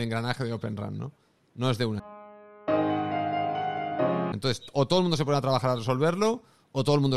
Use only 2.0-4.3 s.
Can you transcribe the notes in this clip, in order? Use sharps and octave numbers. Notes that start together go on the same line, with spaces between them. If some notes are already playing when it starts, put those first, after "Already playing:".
Already playing: G#3
G#2 D#3 G#3 C4 D#5
F#5
F5
F5
F#5
F5
C3 F3 G#3 C#4 D#5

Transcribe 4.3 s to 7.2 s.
Entonces, o todo el mundo se pone a trabajar a resolverlo, o todo el mundo